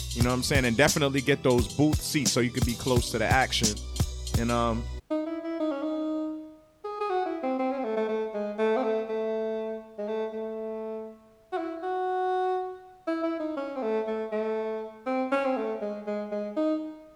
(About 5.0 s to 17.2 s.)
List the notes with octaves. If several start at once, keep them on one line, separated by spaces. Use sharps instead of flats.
D#4
E4
E4
D#4
C#4
D#4
G#4
G#4
F#4
E4
C4
C4
C#4
C4
A3
A3
A3
G#3
A3
C4
A3
A3
G#3
A3
A3
F#4
E4
F#4
E4
E4
D#4
C#4
C4
A3
A3
A3
C4
C#4
C4
A3
G#3
G#3
G#3
D#4